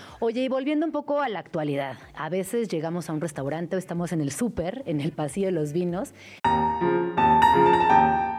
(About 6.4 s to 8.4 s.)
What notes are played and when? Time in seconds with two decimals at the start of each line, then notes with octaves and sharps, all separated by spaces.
6.44 D#2 A#5
6.81 C#3 F3
7.17 D#2 A5
7.42 A#5
7.53 C#3 F3
7.66 A5
7.73 A#5
7.80 A5
7.90 D#2 G5